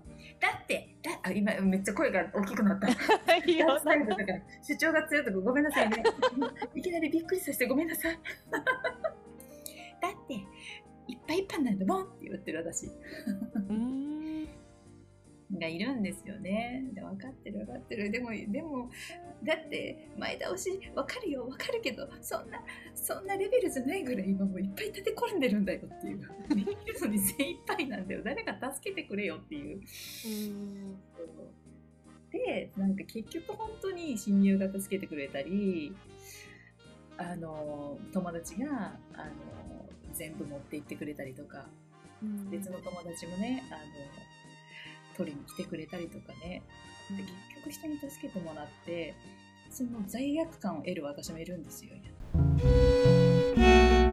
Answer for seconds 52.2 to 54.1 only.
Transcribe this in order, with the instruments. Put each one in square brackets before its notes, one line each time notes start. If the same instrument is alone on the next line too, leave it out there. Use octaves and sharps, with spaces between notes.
[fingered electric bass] E2 C#3
[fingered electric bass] G1 C2 C3 [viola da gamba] C#4 B4
[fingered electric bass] C3 F3
[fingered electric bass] B1 A#3 [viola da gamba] A3 F#4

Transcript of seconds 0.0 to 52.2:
ってだあ今めっちゃ声が大きくなった。いいだから主張が強いとかごめんなさいね。いきなりびっくりさせてごめんなさい。だっていっぱいいっぱいなんだもんって言ってる私。うんがいるんですよね。で分かってる分かってる。でも、でも、だって前倒し分かるよ分かるけど、そんな、そんなレベルじゃないぐらい今もういっぱい立て込んでるんだよっていう。できるのに精一杯なんだよ。誰か助けてくれよっていう。で、なんか結局本当に親友が助けてくれたり、あの友達があの全部持って行ってくれたりとか別の友達もねあの取りに来てくれたりとかねで結局人に助けてもらってその罪悪感を得る私もいるんですよ。